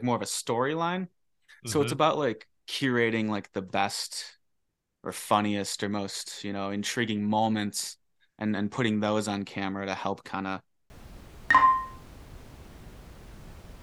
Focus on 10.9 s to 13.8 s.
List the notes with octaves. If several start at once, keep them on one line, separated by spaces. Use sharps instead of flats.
C6 A#6